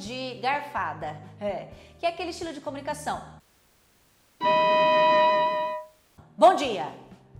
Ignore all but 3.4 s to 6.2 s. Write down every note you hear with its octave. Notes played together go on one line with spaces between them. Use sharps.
D#5 B5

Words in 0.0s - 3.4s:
de garfada, é, que é aquele estilo de comunicação.